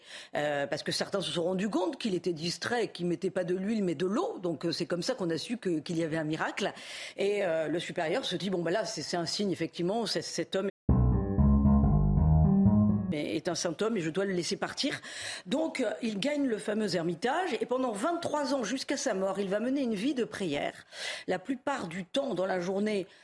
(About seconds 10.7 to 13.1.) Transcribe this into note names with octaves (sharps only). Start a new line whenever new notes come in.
B1
G2
C#2
C#2
G1
D#2
G3
G#2
F#3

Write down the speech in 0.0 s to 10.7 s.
euh, parce que certains se sont rendus compte qu'il était distrait, qu'il mettait pas de l'huile mais de l'eau. Donc euh, c'est comme ça qu'on a su qu'il y avait un miracle. Et euh, le supérieur se dit bon ben là c'est un signe effectivement, cet homme